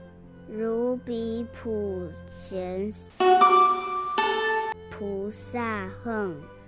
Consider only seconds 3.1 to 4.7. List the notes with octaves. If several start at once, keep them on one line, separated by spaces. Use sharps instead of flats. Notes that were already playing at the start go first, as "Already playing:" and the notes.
F#4
D6
A4